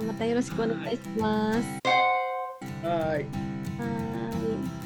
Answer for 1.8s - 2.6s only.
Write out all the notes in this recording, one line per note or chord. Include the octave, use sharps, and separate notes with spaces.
C5 F#5